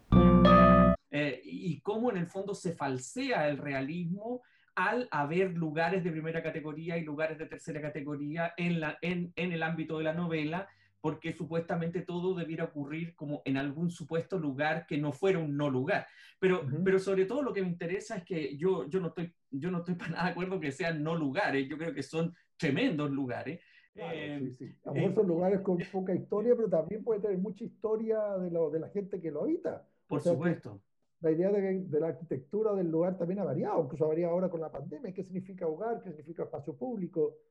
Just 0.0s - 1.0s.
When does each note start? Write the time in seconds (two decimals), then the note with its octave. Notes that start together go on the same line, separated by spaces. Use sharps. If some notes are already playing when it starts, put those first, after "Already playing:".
0.12 B1 F3 D6
0.45 D5 D#6
0.58 E5